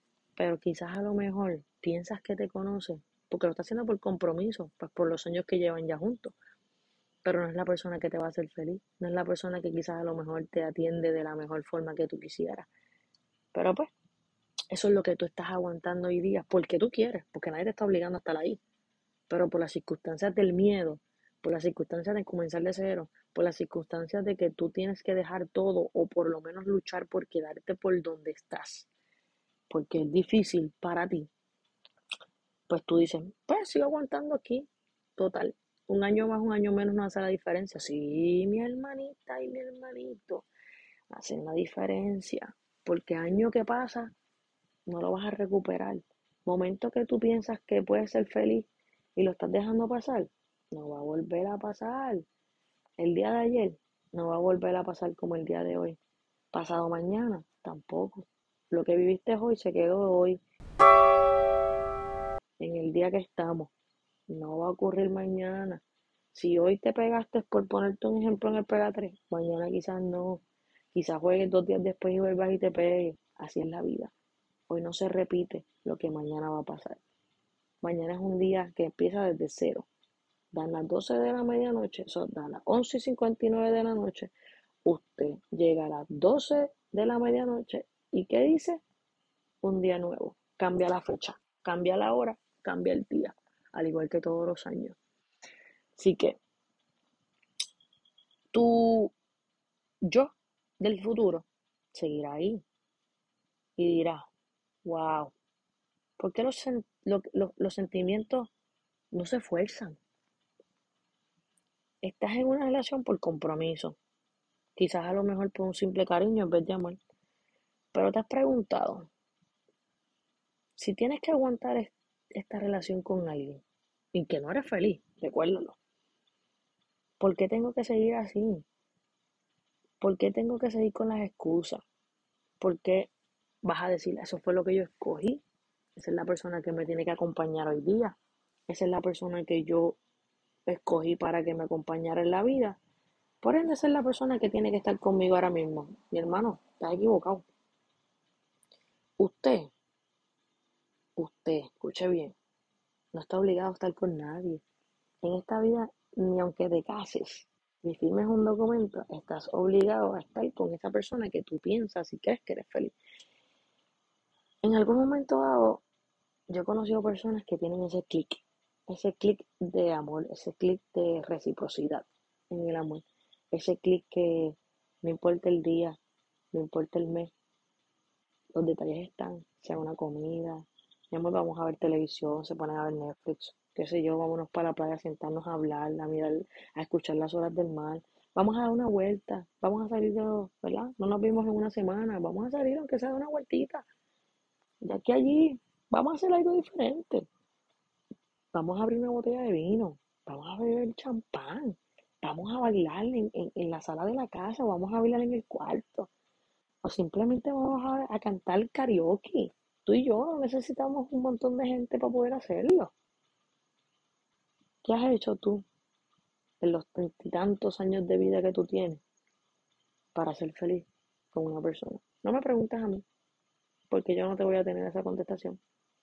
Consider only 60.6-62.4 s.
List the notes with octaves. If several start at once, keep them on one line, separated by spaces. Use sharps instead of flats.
G4 C#5 E5 D6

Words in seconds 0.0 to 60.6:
pero quizás a lo mejor piensas que te conoce, porque lo está haciendo por compromiso, pues por los años que llevan ya juntos. Pero no es la persona que te va a hacer feliz, no es la persona que quizás a lo mejor te atiende de la mejor forma que tú quisieras. Pero pues, eso es lo que tú estás aguantando hoy día, porque tú quieres, porque nadie te está obligando a estar ahí. Pero por las circunstancias del miedo, por las circunstancias de comenzar de cero, por las circunstancias de que tú tienes que dejar todo o por lo menos luchar por quedarte por donde estás, porque es difícil para ti, pues tú dices, pues sigo aguantando aquí, total, un año más, un año menos no hace la diferencia. Sí, mi hermanita y mi hermanito hacen la diferencia porque año que pasa no lo vas a recuperar. Momento que tú piensas que puedes ser feliz y lo estás dejando pasar, no va a volver a pasar. El día de ayer no va a volver a pasar como el día de hoy. Pasado mañana tampoco. Lo que viviste hoy se quedó hoy,